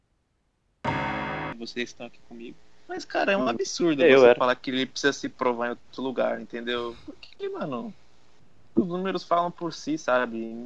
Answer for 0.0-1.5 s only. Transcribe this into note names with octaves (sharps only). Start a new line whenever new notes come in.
G#1 C#2